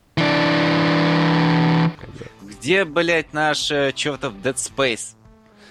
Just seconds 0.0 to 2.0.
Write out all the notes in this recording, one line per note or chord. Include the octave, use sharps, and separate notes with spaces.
E3 D4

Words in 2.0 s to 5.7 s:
Shock, да. Где, блядь, наш э, чертов Dead Space?